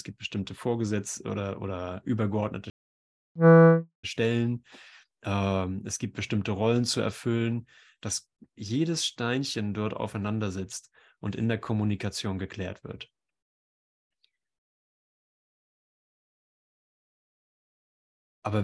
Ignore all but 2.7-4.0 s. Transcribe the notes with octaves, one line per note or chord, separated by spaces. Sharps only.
E3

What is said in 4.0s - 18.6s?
Stellen, ähm, es gibt bestimmte Rollen zu erfüllen, dass jedes Steinchen dort aufeinander sitzt und in der Kommunikation geklärt wird. Aber